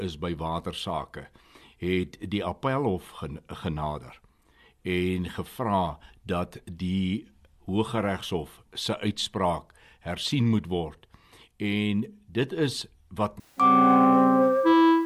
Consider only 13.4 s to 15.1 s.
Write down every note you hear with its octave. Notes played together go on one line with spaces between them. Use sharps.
C#3 G3 C4 F#5 D6
C5
E4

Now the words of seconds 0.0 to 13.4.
is by watersake, het die appelhof gen genader en gevra dat die Hooggeregshof se uitspraak hersien moet word. En dit is wat